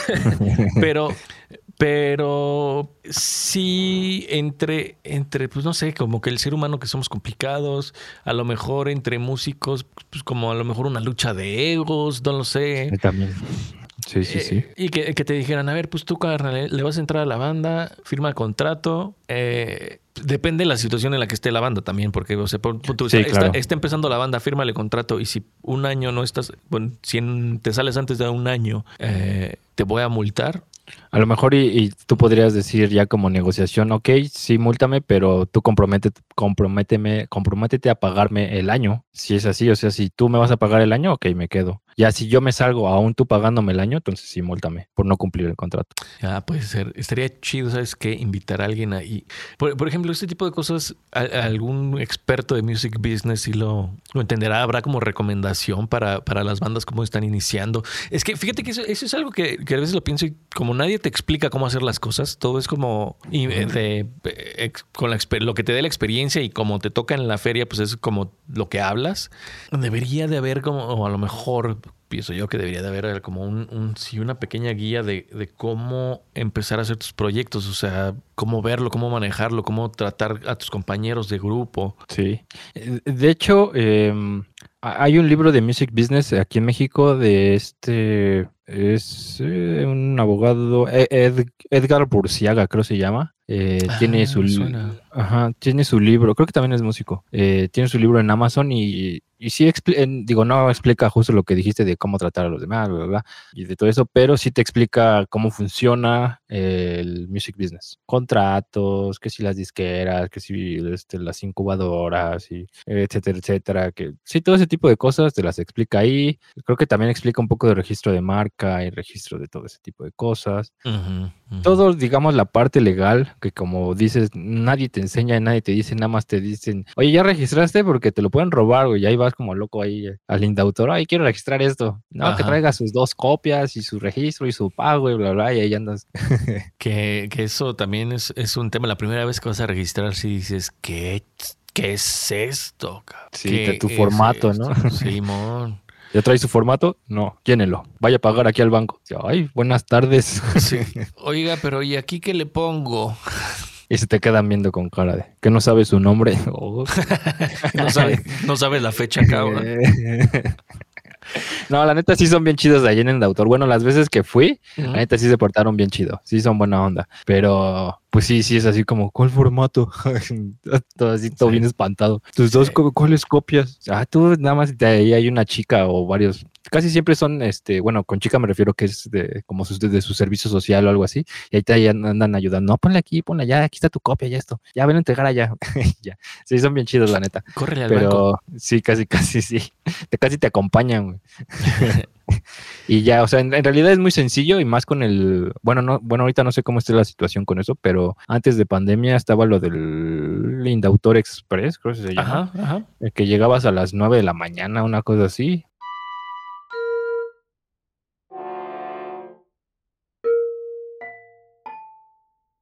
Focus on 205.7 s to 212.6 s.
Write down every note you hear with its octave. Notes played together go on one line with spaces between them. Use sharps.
B5 D6
A#4 B5 F6
D2 F3 F#4
A#4
F5
A5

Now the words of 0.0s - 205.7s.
pero pero sí, entre, entre, pues no sé, como que el ser humano que somos complicados, a lo mejor entre músicos, pues como a lo mejor una lucha de egos, no lo sé. también. Sí, sí, sí. Eh, y que, te dijeran, a ver, pues tú, carnal, le vas a entrar a la banda, firma el contrato. Eh, depende de la situación en la que esté la banda también, porque o sea, está, empezando la banda, firma el contrato y si un año no estás, bueno, si te sales antes de un año, eh, te voy a multar. A lo mejor y, tú podrías decir ya como negociación, ok, sí, múltame, pero tú comprométete, comprométeme, comprométete a pagarme el año. Si es así, o sea, si tú me vas a pagar el año, ok, me quedo. Ya si yo me salgo aún tú pagándome el año, entonces sí, múltame por no cumplir el contrato. Ya, puede ser. Estaría chido, ¿sabes qué? Invitar a alguien ahí. Por, ejemplo, este tipo de cosas, algún experto de music business sí lo, lo entenderá. Habrá como recomendación para, para las bandas como están iniciando. Es que fíjate que eso, es algo que, a veces lo pienso y como nadie te explica cómo hacer las cosas, todo es como de, con lo que te dé la experiencia y como te toca en la feria, pues es como lo que hablas. Debería de haber como, o a lo mejor pienso yo que debería de haber como un, sí, una pequeña guía de, cómo empezar a hacer tus proyectos, o sea, cómo verlo, cómo manejarlo, cómo tratar a tus compañeros de grupo. Sí. Eh, de hecho, em, hay un libro de Music Business aquí en México de este, es eh, un abogado, e, Edgar Burciaga creo se llama. Eh, tiene ah, su ajá, tiene su libro, creo que también es músico. tiene su libro en Amazon y y sí, digo, no explica justo lo que dijiste de cómo tratar a los demás, bla, bla, y de todo eso, pero sí te explica cómo funciona el music business. Contratos, que si las disqueras, que si este, las incubadoras, y etcétera, etcétera. Que sí, todo ese tipo de cosas te las explica ahí. Creo que también explica un poco de registro de marca y registro de todo ese tipo de cosas. Todo, digamos, la parte legal, que como dices, nadie te enseña, nadie te dice, nada más te dicen, oye, ya registraste porque te lo pueden robar, o ya ahí vas como loco ahí eh, al indautor, ay, quiero registrar esto. No, que traiga sus dos copias y su registro y su pago y bla, bla, y ahí andas. que, que eso también es, es, un tema. La primera vez que vas a registrar, si dices, ¿qué, qué es esto? Sí, de tu formato, ¿no? Simón. ¿Ya trae su formato? No, llénelo. Vaya a pagar aquí al banco. Ay, buenas tardes. Oiga, pero ¿y aquí qué le pongo? y se te quedan viendo con cara de que no sabes su nombre. no, sabes no la fecha, cabrón. No, la neta sí son bien chidos allí en el autor. Bueno, las veces que fui, la neta sí se portaron bien chido. Sí son buena onda. Pero, pues sí, sí es así como, ¿cuál formato? todo así, todo bien espantado. Tus dos, ¿cuáles copias? Ah, tú nada más ahí hay una chica o varios casi siempre son, este, bueno, con chica me refiero que es de, como su, de su servicio social o algo así, y ahí te andan ayudando, no, ponle aquí, ponle allá, aquí está tu copia, ya esto, ya ven a entregar allá, ya, sí, son bien chidos, la neta. Córrele al Pero sí, casi, casi, sí, te, casi te acompañan, y ya, o sea, en, realidad es muy sencillo y más con el, bueno, no, bueno, ahorita no sé cómo está la situación con eso, pero antes de pandemia estaba lo del Indautor Express, creo que se llama, ajá, ajá. El que llegabas a las 9 de la mañana, una cosa así.